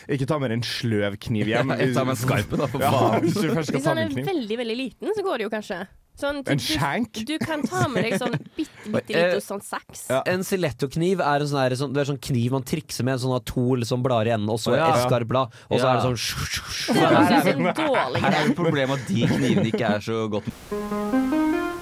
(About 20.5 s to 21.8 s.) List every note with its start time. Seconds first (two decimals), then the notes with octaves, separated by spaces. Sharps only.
20.71 G#3
20.91 G#3
21.13 C4
21.32 D#4
21.53 F4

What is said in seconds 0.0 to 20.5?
ikke ta med en sløv kniv hjem. Ta med skarpe, da, for Ja, faen. skal hvis den er veldig, veldig liten, så går det jo kanskje. Sånn, En du- skjenk? Du kan ta med deg sånn bitte, bitte Eh, lite sånn saks. Ja. En stilettokniv er en sånn, sånn, det er sånn kniv man trikser med, sånn av to liksom, blader i enden, og så ja. et skarpt blad, og så Ja. er det sånn sj, sj, sj. Det høres ut dårlig Her er det problemet at de knivene ikke er så godt